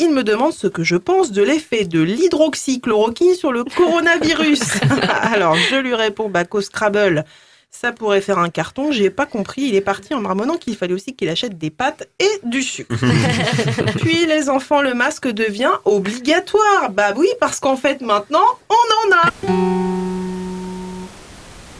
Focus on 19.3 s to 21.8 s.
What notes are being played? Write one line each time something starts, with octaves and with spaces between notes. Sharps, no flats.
F#3 G4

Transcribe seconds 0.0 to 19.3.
il me demande ce que je pense de l'effet de l'hydroxychloroquine sur le coronavirus. Alors, je lui réponds, bah, qu'au Scrabble, ça pourrait faire un carton. J'ai pas compris. Il est parti en marmonnant qu'il fallait aussi qu'il achète des pâtes et du sucre. Puis les enfants, le masque devient obligatoire. Bah oui, parce qu'en fait maintenant, on en a.